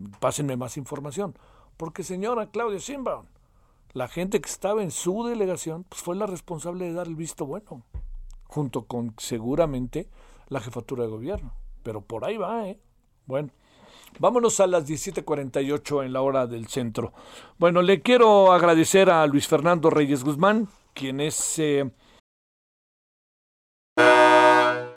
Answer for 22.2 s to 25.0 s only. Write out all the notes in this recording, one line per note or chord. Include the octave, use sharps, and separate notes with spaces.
B2 D#4